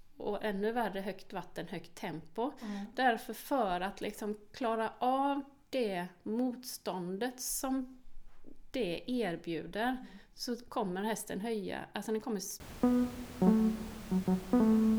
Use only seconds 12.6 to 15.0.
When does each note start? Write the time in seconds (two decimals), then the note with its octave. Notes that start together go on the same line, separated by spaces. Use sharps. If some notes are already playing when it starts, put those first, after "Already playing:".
12.83 B3
13.42 F#3
13.47 A3
14.12 F#3
14.28 F#3
14.53 B3
14.60 A3